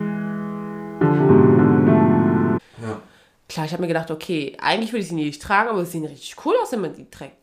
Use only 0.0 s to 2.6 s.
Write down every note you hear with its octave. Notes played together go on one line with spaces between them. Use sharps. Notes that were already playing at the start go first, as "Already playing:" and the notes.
Already playing: E3 G#3
D3 F3
C3
G#2 B2
B2 D3
F3 A3